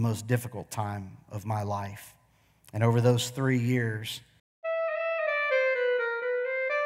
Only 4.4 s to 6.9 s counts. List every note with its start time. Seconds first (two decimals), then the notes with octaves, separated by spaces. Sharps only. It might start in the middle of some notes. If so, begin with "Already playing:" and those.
4.64 E5
4.89 D#5
4.96 E5
5.20 D#5
5.28 D5
5.51 C5
5.75 B4
5.99 A#4
6.22 B4
6.46 C5
6.70 D5